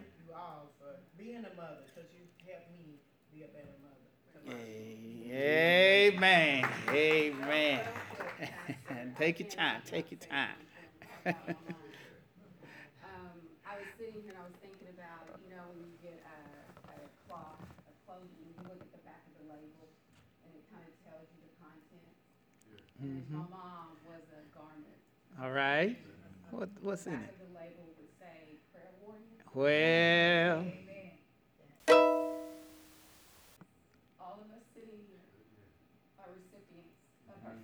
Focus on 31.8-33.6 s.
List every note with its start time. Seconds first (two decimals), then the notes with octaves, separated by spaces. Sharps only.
31.88 D#4 B4 E5